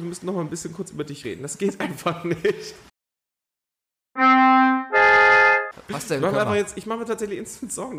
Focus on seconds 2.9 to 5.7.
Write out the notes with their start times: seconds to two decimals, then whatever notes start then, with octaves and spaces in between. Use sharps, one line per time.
4.18 C4
4.93 G#4 C5 D#5 F5 G#5 A5